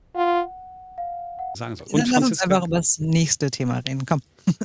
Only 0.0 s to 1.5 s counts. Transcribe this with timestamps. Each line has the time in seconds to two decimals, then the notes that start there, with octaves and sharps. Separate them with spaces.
0.16 F4 F#5
0.98 F5
1.39 F#5